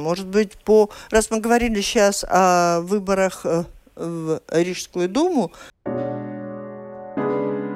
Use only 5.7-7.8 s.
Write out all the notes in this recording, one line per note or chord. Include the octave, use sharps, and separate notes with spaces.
B2 G#3 D4 F#4 C#5
C#3 G#3 B3 D4 G#4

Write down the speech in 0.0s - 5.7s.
Может быть, по... Раз мы говорили сейчас о выборах э, в Рижскую думу,